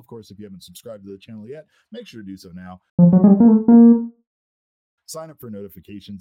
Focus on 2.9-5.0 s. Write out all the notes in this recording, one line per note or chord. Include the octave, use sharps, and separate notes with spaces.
F3
F#3
G#3
G3
A#3
A3
A#3